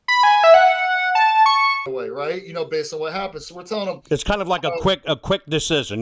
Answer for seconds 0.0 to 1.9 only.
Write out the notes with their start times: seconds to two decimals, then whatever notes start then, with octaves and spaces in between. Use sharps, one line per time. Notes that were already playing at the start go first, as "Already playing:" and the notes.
0.08 B5
0.23 G#5
0.44 E5
0.54 F#5
1.15 A5
1.46 C#6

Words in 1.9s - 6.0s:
a way, right? You know, based on what happens. So we're telling them, It's kind of like a quick a quick decision.